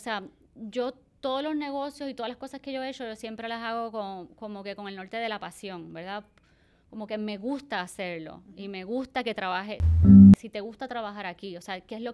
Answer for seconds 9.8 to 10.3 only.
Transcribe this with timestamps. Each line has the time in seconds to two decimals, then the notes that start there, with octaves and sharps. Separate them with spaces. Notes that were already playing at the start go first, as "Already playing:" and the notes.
Already playing: E2
10.03 G2 G3 C4